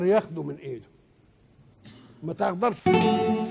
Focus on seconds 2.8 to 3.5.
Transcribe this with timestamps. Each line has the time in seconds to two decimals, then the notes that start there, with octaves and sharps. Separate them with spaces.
2.86 F#4
2.93 A4
3.01 A3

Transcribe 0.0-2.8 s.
ياخده من إيده. ما تقدرش